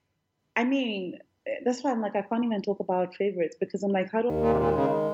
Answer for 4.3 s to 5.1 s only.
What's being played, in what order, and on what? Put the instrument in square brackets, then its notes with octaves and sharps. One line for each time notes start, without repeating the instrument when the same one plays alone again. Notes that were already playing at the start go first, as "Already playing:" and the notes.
Already playing: [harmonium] D#2 D#3
[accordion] A#2
C3
[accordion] A#2 [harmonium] G#3
[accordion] C#3